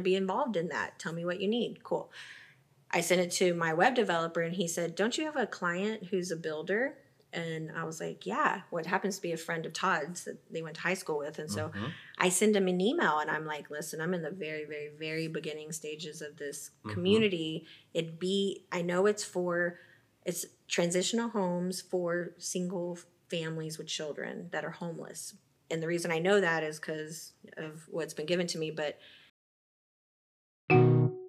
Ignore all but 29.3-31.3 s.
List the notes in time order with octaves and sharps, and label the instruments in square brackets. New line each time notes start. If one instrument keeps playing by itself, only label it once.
[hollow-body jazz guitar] B2 D#3 [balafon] F#4 F#5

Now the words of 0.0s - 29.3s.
be involved in that. Tell me what you need. Cool. I sent it to my web developer and he said, Don't you have a client who's a builder? And I was like, Yeah, what happens to be a friend of Todd's that they went to high school with. And so Mm-hmm. I send him an email and I'm like, Listen, I'm in the very, very, very beginning stages of this Mm-hmm. community. It be, I know it's for, it's transitional homes for single families with children that are homeless. And the reason I know that is because of what's been given to me, but